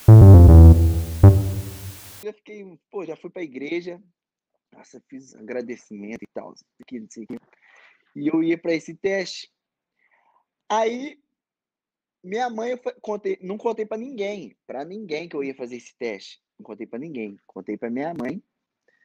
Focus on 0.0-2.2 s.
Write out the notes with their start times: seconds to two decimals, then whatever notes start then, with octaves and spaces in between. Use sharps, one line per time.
0.08 A2
0.21 G2
0.34 F2
0.48 E2
1.23 G2